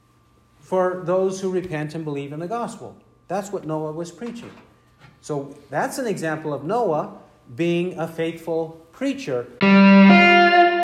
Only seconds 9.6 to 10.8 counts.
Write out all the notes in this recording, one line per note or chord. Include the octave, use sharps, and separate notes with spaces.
G3
F4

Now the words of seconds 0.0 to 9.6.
for those who repent and believe in the gospel. That's what Noah was preaching. So that's an example of Noah being a faithful preacher.